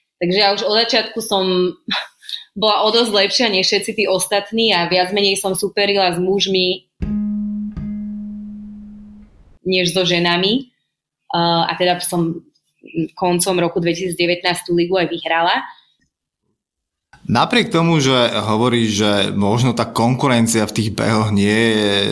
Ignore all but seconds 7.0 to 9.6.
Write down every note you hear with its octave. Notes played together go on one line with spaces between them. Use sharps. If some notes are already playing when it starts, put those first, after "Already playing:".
G#3
G#3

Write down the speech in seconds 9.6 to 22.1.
než so ženami. Uh, a teda som koncom roku 2019 tú ligu aj vyhrala. Napriek tomu, že hovorí, že možno tá konkurencia v tých behoch nie je